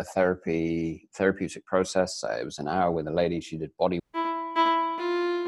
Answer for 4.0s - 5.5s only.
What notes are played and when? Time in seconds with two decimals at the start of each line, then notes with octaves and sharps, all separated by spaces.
4.14 E4
4.56 E4
4.98 F4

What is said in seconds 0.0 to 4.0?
a therapy therapeutic process. Uh, it was an hour with a lady. She did body